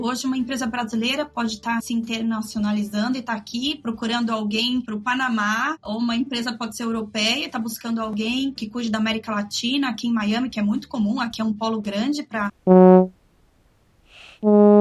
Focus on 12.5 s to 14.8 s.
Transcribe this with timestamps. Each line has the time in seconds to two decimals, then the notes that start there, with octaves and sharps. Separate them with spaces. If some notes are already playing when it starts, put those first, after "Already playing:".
12.67 F#3
14.45 G#3